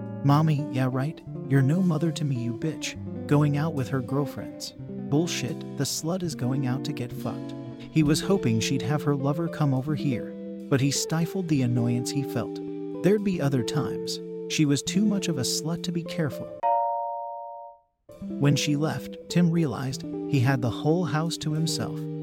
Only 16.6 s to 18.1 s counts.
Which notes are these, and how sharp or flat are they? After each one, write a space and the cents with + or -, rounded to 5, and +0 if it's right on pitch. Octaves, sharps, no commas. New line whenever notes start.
D5 -30 F5 +0 A#5 -5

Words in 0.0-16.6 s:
Mommy, yeah, right? You're no mother to me, you bitch. Going out with her girlfriends. Bullshit, the slut is going out to get fucked. He was hoping she'd have her lover come over here, but he stifled the annoyance he felt. There'd be other times. She was too much of a slut to be careful.